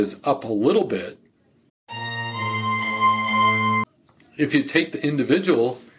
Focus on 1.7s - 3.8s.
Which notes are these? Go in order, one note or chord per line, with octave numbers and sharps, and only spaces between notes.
A#2 A#5
A2 C6
A2 C6
A2 C6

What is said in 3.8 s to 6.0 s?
if you take the individual